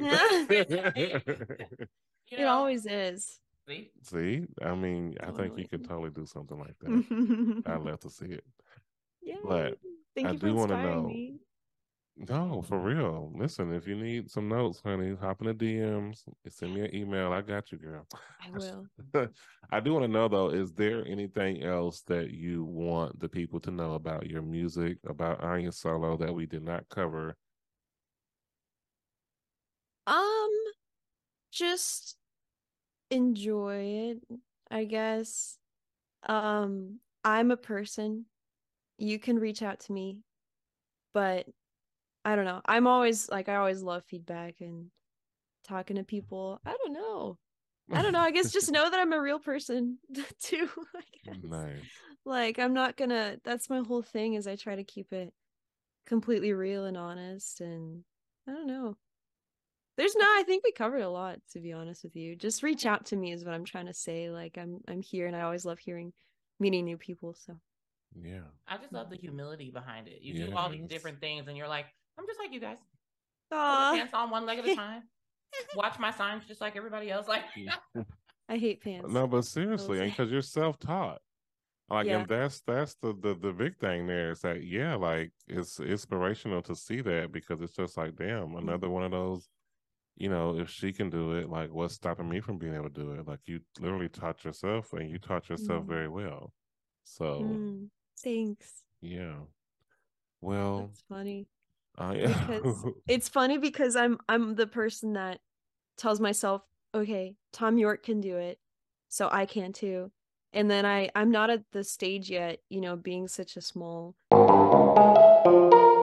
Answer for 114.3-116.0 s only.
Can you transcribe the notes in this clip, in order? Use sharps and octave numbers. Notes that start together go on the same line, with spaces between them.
G#1
G2
C#2
G#3
E5
F3
A#4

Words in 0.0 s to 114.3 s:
it know? always is. See? See, I mean, I think you could totally do something like that. I'd love to see it. Yeah. But Thank I do want to know. Me. No, for real. Listen, if you need some notes, honey, hop in the DMs, send me an email. I got you, girl. I will. I do want to know though, is there anything else that you want the people to know about your music, about Anya Solo that we did not cover? Um, just enjoy it, I guess. Um, I'm a person you can reach out to me but i don't know. I'm always like i always love feedback and talking to people. I don't know. I don't know. I guess just know that i'm a real person too nice. like i'm not gonna that's my whole thing is i try to keep it completely real and honest and i don't know. There's no i think we covered a lot to be honest with you. Just reach out to me is what i'm trying to say. Like i'm i'm here and i always love hearing meeting new people so yeah. I just love the humility behind it. You yes. do all these different things and you're like, I'm just like you guys. Pants on one leg at a time. Watch my signs just like everybody else. Like I hate pants. No, but seriously, because you're self taught. Like yeah. and that's that's the, the the big thing there is that yeah, like it's inspirational to see that because it's just like, damn, another one of those you know, if she can do it, like what's stopping me from being able to do it? Like you literally taught yourself and you taught yourself mm. very well. So mm. Thanks. Yeah. Well, it's funny. because it's funny because I'm I'm the person that tells myself, okay, Thom Yorke can do it, so I can too. And then I I'm not at the stage yet, you know, being such a small